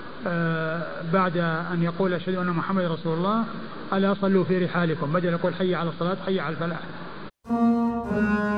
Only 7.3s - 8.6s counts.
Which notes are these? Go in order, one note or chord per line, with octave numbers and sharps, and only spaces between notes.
A#3
G#3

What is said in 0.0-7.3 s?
آه بعد أن يقول أشهد أن محمد رسول الله ألا صلوا في رحالكم؟ بدل يقول حي على الصلاة حي على الفلاح.